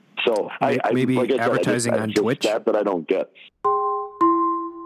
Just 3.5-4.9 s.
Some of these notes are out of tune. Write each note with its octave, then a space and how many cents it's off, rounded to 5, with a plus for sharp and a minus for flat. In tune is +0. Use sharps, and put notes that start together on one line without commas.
G#4 -20 G5 +0 C6 +0
E4 +20 C6 +0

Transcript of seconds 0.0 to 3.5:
So I, I Maybe like I said, I just- advertising on just Twitch? Stat that I don't get.